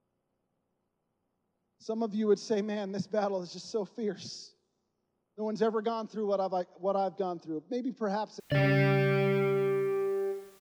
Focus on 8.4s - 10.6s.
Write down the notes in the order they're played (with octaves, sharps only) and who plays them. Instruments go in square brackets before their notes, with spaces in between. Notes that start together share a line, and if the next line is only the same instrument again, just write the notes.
[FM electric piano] C#3 [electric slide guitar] G4 D5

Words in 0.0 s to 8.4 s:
Some of you would say, man, this battle is just so fierce. No one's ever gone through what I've, what I've gone through. Maybe perhaps